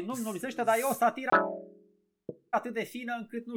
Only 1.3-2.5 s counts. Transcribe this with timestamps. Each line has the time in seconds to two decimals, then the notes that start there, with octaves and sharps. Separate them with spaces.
1.32 F#3 G#3 D4 E4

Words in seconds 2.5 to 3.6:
atât de fină încât, nu